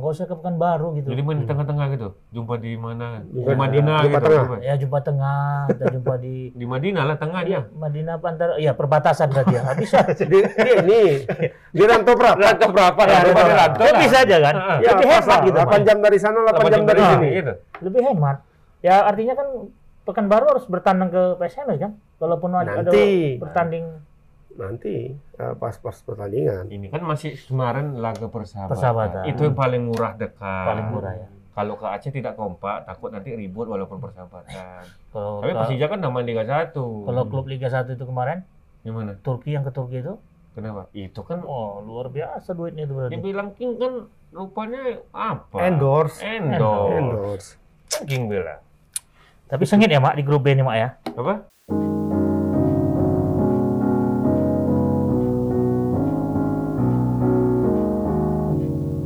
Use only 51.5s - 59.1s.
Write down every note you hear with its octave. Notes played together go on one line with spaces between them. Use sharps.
F#2 D#3 G#3
F#2 D#3 G#3
G#1 F#2 C#3 F#3 D#4
G#1 F#2 C#3 F#3 D#4
B2 G#3 C#4 F#4
B2 G#3 C#4 F#4
F#2 C#3 G#3 B3 D#4
F#2 C#3 G#3 B3 D#4
B1 B2 B3 F#4
B1 B2 B3 F#4
G#1 G#2 G#3 C#4
G#1 G#2 G#3 C#4
B1 B2 F#3 C#4
B1 B2 F#3 C#4
D#2 D#3 G#3 D#4 F#4
D#2 D#3 G#3 D#4 F#4
F#1 F#2 D#3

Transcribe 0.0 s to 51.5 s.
Gak usah ke Pekanbaru gitu. Jadi main di tengah-tengah gitu. Jumpa di mana? Jumpa Di di- Madinah jumpa gitu. tengah. Jumpa. Ya jumpa tengah, kita jumpa di Di Madinah lah tengahnya. Madinah apa antara ya perbatasan berarti ya. Bisa. Jadi dia ini di Ranto Prap. Ranto berapa? Ya, Ranto pada ya, ya bisa aja kan? Ya, Lebih hemat pasal, gitu. 8 Bang. jam dari sana, 8, jam dari sini. gitu. Lebih hemat. Ya artinya kan Pekanbaru harus bertandang ke PSMS kan? Walaupun ada, ada Nanti. bertanding Nanti eh, pas-pas pertandingan. Ini kan masih kemarin laga persahabatan. Persahabatan. Itu yang paling murah dekat. paling murah ya. Kalau ke Aceh tidak kompak, takut nanti ribut walaupun persahabatan. Kalau Tapi Persija kan nama Liga 1. kalau klub Liga 1 itu kemarin Gimana? Turki yang ke Turki itu, Kenapa? Itu kan oh luar biasa duitnya itu berarti. dibilang King kan rupanya apa? Endorse. Endorse. Endorse. Kan King bilang. Tapi sengit ya mak di grup B ini mak ya. Apa?